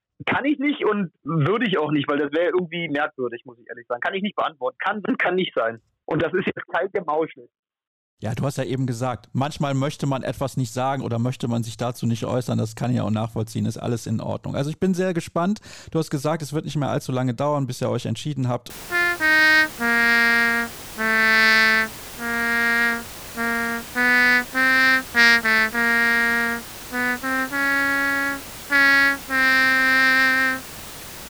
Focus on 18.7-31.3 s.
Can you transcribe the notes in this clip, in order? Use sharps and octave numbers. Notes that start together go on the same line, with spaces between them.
F4
D#4
A#3
A3
A#3
A#3
B3
C4
A#3
A3
A#3
B3
C4
C#4
C#4
C4